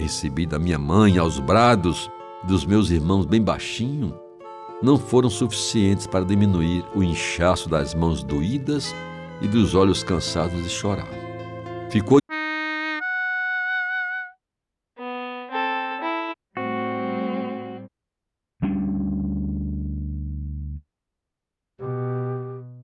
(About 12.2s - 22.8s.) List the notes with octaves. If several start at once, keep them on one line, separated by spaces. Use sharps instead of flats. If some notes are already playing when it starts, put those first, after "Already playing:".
D#4
F#5
B3
C4 A4
E4
A2 G3 C4 F#4
D2 G3 C#4 D4
B2 G4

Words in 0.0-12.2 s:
recebi da minha mãe aos brados dos meus irmãos bem baixinho não foram suficientes para diminuir o inchaço das mãos doídas e dos olhos cansados de chorar. Ficou